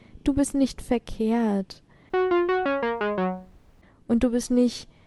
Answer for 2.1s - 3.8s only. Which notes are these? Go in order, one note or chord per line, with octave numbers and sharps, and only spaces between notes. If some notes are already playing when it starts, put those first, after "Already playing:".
F#4
F4
F#4
C#4
A#3
G#3
F#3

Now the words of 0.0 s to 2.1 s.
du bist nicht verkehrt